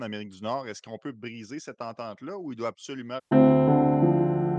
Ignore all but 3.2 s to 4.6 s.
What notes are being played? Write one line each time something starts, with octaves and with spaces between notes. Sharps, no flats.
D2 C4
D3
F3